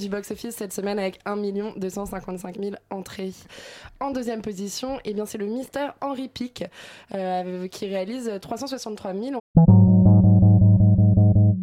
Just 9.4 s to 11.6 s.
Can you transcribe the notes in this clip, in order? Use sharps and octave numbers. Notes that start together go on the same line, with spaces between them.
E3
G#2 F#3
G#2
G#2
G#2
G#2
G#2
G#2
G#2
G#2
G#2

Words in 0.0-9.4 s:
du box-office cette semaine avec 1 255 000 entrées. En deuxième position, eh bien, c'est le mystère Henry Pic euh, qui réalise 363 000